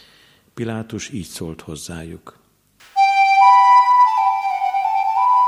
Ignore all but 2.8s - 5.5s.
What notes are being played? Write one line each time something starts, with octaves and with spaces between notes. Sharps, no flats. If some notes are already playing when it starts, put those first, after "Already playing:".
G5
B5
B5
B5
A5
G5
G5
F#5
F#5
G5
A5
G5
A5
B5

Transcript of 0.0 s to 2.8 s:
Pilátus így szólt hozzájuk.